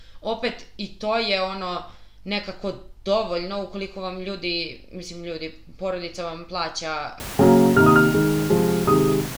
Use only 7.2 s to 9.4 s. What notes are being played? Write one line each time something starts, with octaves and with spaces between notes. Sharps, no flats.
C#3 F#3 A#3
C3 D#3 A#3 F6
D#6
F6
D#3 G#3
C3 F3 G#3
C3 D#3 G#3 D#6